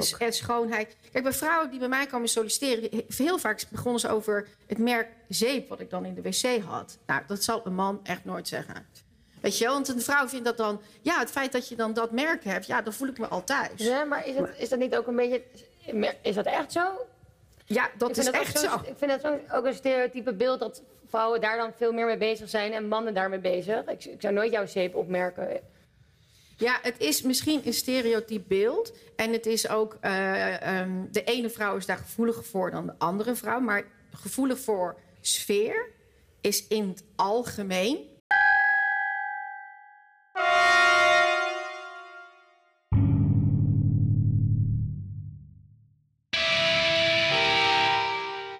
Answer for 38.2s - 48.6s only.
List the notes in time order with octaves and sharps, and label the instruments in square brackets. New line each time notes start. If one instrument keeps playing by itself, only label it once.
[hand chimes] G5 G#5 G6 G#6 B6
[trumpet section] F4 F#4 D#5 F5
[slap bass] D1 G2 C#4
[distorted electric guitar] E4 D5 [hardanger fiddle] E5
[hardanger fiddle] G4 A#4